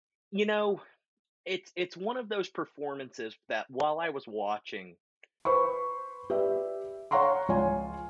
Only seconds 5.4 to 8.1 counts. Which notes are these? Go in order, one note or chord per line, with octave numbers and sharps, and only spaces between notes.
B4 C5 B5 C#6
G4 B4 D5 E5
C#5 F5 F#5 A#5 C6 C#6
C#2 F3 F4 C#5 G#5